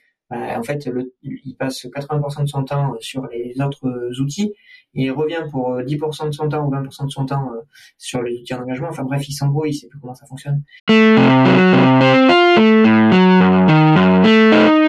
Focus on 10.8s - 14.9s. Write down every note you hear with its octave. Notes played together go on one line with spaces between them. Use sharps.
A3
C3
F#3
C3
C4
F4
A3
A2
F#3
F#2
D#3
F#2
A3
D#4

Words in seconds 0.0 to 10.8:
en fait, le, il passe 80% de son temps sur les autres outils et il revient pour 10% de son temps ou 20% de son temps euh, sur les outils d'engagement. Enfin bref, il s'embrouille, il sait plus comment ça fonctionne.